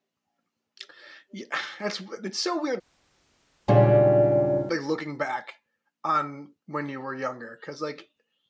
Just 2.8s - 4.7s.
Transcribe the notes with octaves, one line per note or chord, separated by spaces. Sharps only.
D#2 A#2 C#3 F#3 G3 D4